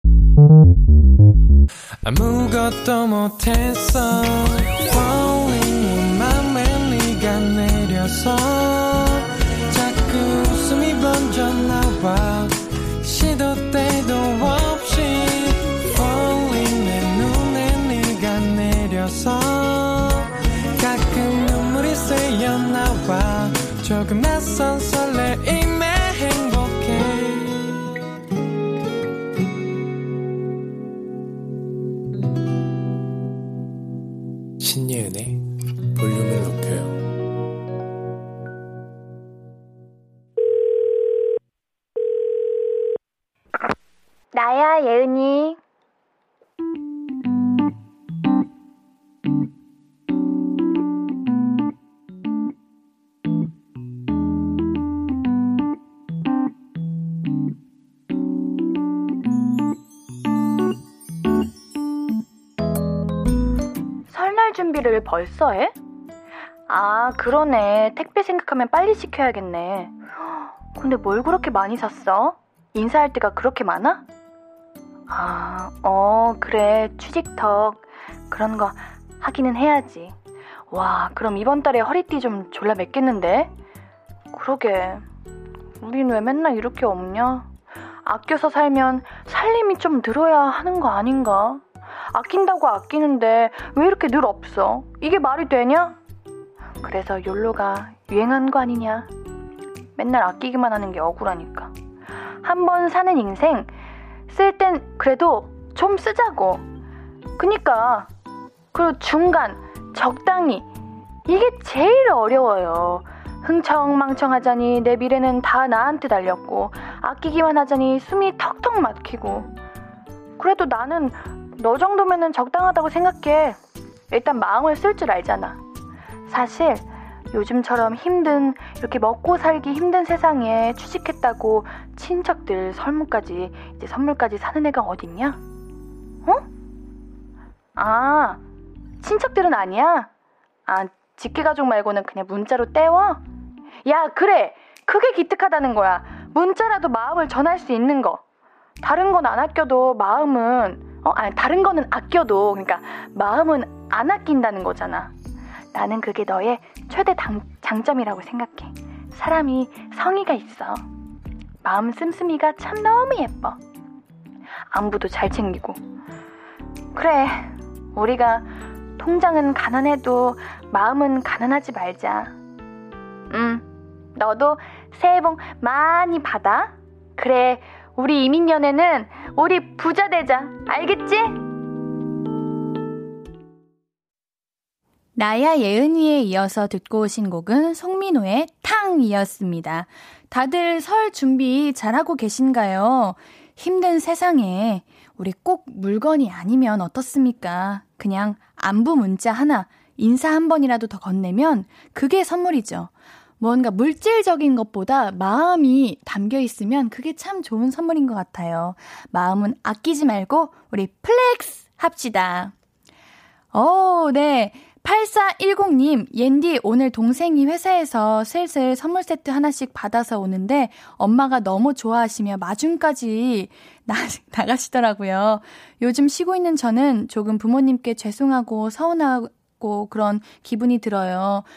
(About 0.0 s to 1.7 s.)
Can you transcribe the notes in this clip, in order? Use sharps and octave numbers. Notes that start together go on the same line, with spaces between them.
A1
G#1
D3
D#3
F2
F#1
D2
C2
G#2
G#1
C#2